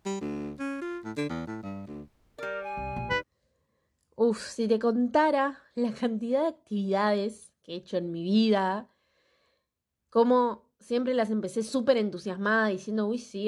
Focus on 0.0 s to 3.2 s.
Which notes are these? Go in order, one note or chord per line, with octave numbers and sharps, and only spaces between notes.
G3
D2
C#4
F4
A2
D3
E2
A2
G2
D2
G3 A#4 D5
G#5
C2
A#1
D#4 B4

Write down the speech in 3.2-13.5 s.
Uf, si te contara la cantidad de actividades que he hecho en mi vida, como siempre las empecé súper entusiasmada diciendo, uy, sí,